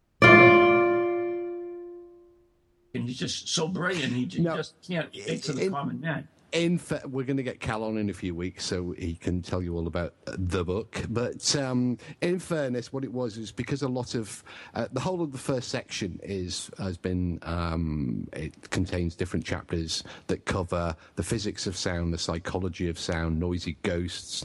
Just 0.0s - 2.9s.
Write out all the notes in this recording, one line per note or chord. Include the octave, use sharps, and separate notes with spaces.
F4 D5